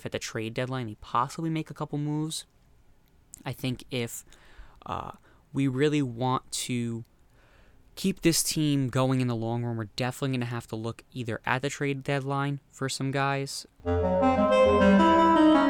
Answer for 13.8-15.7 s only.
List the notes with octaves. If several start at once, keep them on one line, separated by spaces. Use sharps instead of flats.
F2
F#3
C4
G#3
C5
E2
G3
E4
E4
D#4
C#4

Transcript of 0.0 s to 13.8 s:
at the trade deadline they possibly make a couple moves. I think if uh, we really want to keep this team going in the long run, we're definitely going to have to look either at the trade deadline for some guys,